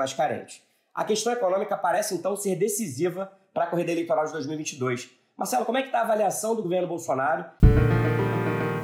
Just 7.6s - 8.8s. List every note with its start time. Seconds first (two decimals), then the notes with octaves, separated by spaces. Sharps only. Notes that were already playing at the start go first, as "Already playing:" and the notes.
7.63 A#2 D3
7.77 D#3
7.90 F3
8.05 D#3
8.19 G3
8.33 F3
8.46 D#3
8.60 D#3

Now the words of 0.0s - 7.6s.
mais carentes. A questão econômica parece então ser decisiva para a corrida eleitoral de 2022 Marcelo, como é que está a avaliação do governo Bolsonaro